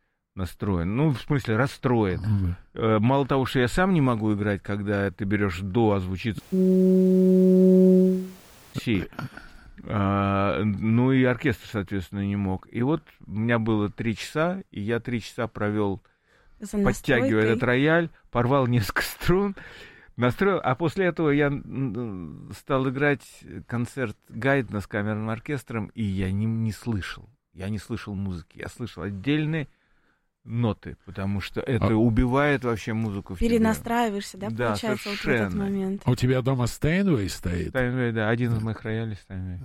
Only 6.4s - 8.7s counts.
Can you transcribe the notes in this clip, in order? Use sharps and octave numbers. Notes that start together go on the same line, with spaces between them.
F#3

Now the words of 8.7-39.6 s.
си, а, ну и оркестр, соответственно, не мог. И вот у меня было три часа, и я три часа провел подтягивая этот рояль, порвал несколько струн, настроил, а после этого я м, стал играть концерт Гайдна с камерным оркестром, и я не, не слышал, я не слышал музыки, я слышал отдельные ноты, потому что это А- убивает вообще музыку в тебе. Перенастраиваешься, да, Да, получается, вот в этот совершенно. момент. У тебя дома Steinway стоит? Steinway, да, один из моих роялей Steinway.